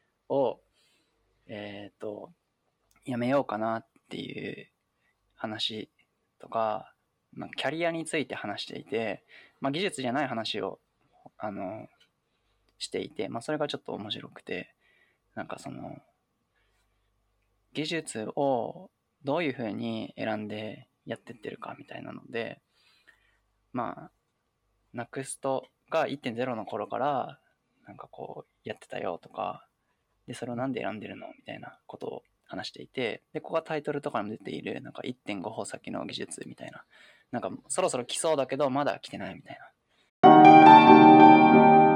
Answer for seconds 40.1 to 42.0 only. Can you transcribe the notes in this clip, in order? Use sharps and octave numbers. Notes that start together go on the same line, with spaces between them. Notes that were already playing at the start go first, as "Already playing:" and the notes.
D#3 G3 D#4 F#5
G5
G5
A5
D#3 G3 D#4 A5
G5
D#3 G3 D#4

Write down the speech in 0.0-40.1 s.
を、えっ、と、やめようかなっていう話とか、まあ、キャリアについて話していて、まあ、技術じゃない話を、あの、していて、まあ、それがちょっと面白くて、なんかその、技術をどういうふうに選んでやってってるかみたいなので、まあ、ナクストが1.0の頃から、なんかこう、やってたよとか、で、それをなんで選んでるのみたいなことを話していて、で、ここがタイトルとかにも出ている、なんか1.5歩先の技術みたいな、なんかそろそろ来そうだけど、まだ来てないみたいな。